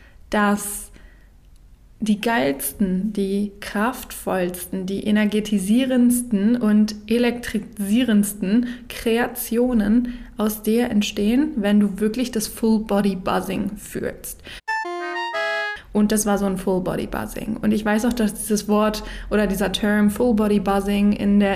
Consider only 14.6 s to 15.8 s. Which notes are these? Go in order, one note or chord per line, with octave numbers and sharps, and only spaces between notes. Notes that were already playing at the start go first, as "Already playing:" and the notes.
A5
F4
D#4
A#5
G#4 E5